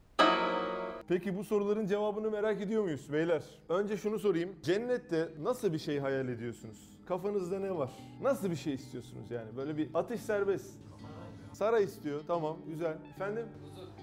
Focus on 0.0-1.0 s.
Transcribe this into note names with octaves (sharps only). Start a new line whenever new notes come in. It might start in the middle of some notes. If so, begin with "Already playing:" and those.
F3 F#3 A#3 D#4 E4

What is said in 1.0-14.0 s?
Peki bu soruların cevabını merak ediyor muyuz beyler? Önce şunu sorayım. Cennette nasıl bir şey hayal ediyorsunuz? Kafanızda ne var? Nasıl bir şey istiyorsunuz yani? Böyle bir atış serbest. Saray istiyor. Tamam. Güzel. Efendim? Huzur.